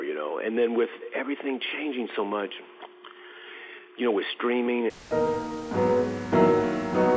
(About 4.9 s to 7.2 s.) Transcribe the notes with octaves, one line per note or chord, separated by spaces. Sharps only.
D#3 A#3 D#4 A#4 D#5
G#2 F#3 B3
D#3 F#3 A#3 E4
F#3 B3 D#4 F#4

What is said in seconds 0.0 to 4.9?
you know. And then with everything changing so much, you know, with streaming